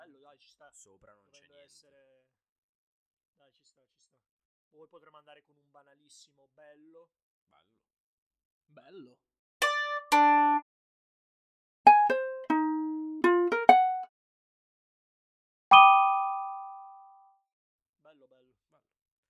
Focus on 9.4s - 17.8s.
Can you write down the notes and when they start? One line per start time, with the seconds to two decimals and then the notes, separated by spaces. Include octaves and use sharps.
9.62 D5
10.12 D4
11.87 G#5
12.10 C5
12.50 D#4
13.24 F4
13.52 A#4
13.69 F#5
15.71 G5 B5 D6 D#6 D#7 G7